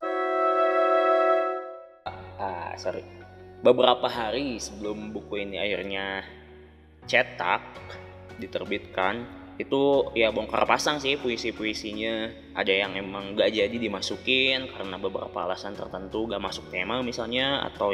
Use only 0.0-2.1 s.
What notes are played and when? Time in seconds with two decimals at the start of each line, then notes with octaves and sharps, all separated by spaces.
0.03 E4 F#4 C5 C#5 E5